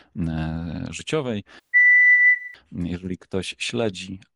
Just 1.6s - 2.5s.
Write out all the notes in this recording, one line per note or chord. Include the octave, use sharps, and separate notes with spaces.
B6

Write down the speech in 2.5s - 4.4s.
Jeżeli ktoś śledzi,